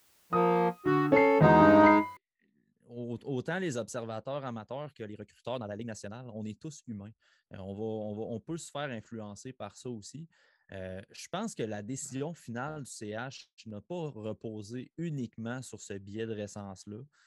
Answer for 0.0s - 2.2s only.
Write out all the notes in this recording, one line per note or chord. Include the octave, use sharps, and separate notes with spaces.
F3 A#3 D#6
D3 F#4
C#4 A4 C7
E2 G#3 D#4 F#4
G2
B5 C7